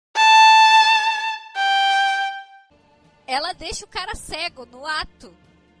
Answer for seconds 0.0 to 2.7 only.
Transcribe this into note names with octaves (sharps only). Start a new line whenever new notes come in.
A5
G5